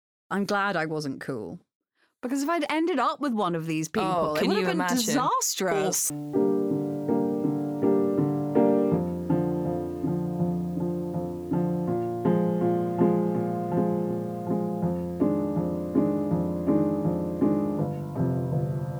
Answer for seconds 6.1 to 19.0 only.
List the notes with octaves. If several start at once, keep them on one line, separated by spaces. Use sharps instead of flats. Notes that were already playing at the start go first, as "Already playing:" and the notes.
Already playing: D3
G3 A#3 D4 G4
D3
G3 A#3 D4 G4
D3
G3 A#3 D4 G4
D3
G3 A#3 D4 G4
F2
D3 F3
F2
D3 F3
F2
D3 F3
F2
D3 F3
A#2
F3 G#3
A#2
F3 G#3
A#2
F3
G#3
A#2
F3 G#3
F2
D#3 G#3 D4
F2
D#3 G#3 D4
F2
D#3 G#3 D4
F2
D#3 G#3 D4
G1
F2 C3
G1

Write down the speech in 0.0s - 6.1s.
I'm glad I wasn't cool. Because if I'd ended up with one of these people, Oh, it would have been imagine? disastrous.